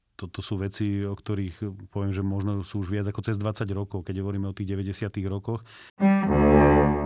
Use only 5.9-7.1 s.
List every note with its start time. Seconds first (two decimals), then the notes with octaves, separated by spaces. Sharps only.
6.00 G3
6.30 D2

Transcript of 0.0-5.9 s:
toto sú veci, o ktorých poviem, že možno sú už viac ako cez 20 rokov, keď hovoríme o tých 90 rokoch.